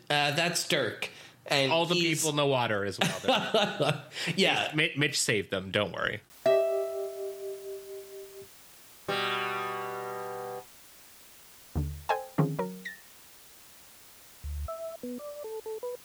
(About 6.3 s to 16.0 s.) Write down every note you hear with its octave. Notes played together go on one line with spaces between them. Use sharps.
G4 D#5 E5
B2 G3
D#2 D3
A4 C5 D#5 G5 G#5
D3 D#3 F3 G#3 C4 C#4
F#3 A#4
A6 A#6
D2
E5
B3
D5
A4
A4
B4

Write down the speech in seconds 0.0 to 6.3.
Uh, that's Dirk. And All the people in the water as well. Yeah, Mi- Mitch saved them, don't worry.